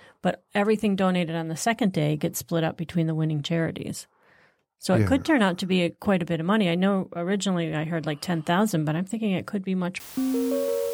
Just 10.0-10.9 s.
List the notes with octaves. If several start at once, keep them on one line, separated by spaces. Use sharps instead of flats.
C4
A#4
C#5
A#4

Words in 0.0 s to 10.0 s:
but everything donated on the second day gets split up between the winning charities. So it Yeah. could turn out to be a, quite a bit of money. I know originally I heard like ten thousand, but I'm thinking it could be much